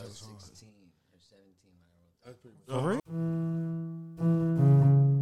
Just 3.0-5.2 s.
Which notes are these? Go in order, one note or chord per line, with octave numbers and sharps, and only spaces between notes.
E3
E3
C#3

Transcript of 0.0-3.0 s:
I was 16 or 17 when I wrote that. Oh, real?